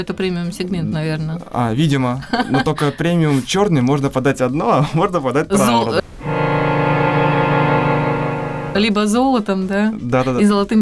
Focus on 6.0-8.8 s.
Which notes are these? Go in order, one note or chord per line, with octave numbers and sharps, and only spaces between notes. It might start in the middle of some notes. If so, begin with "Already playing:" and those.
B2 D3 D#3 F3 B3 C#4